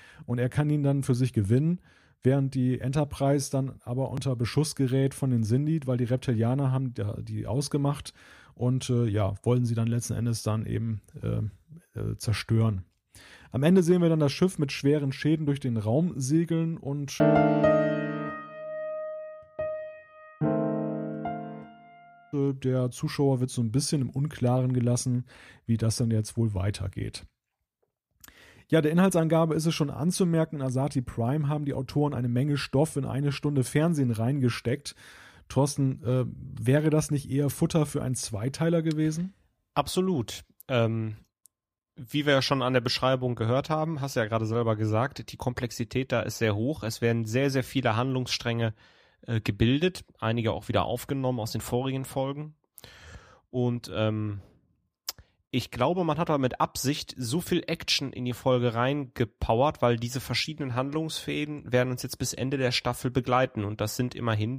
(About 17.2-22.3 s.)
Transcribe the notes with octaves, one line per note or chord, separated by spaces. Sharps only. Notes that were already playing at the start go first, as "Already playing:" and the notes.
Already playing: D#3 A3 D4
F5
D#5
D#5
D#3 A3 C4
F5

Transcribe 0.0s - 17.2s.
Und er kann ihn dann für sich gewinnen, während die Enterprise dann aber unter Beschuss gerät von den Sindhi, weil die Reptilianer haben die ausgemacht und äh, ja, wollen sie dann letzten Endes dann eben äh, äh, zerstören. Am Ende sehen wir dann das Schiff mit schweren Schäden durch den Raum segeln und